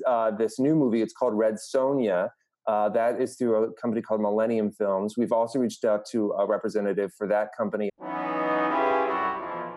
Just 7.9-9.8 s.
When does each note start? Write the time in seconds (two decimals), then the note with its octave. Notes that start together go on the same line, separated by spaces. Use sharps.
8.01 E3 F#3 B3 C#4 D#4
8.69 C#4 E4 F4 G4 G#4 B4
9.05 C2 F#2 G3 E4 F#4
9.38 B1 B2 E3 F3